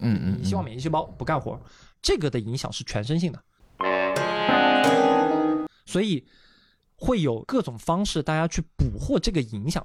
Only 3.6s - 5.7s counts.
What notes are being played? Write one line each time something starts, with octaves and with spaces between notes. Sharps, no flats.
F#2 D5 C6
F3 G#3
C4 D4 F#5 G5 A5 D#6
D#3 E3 C#4 G#4
D#4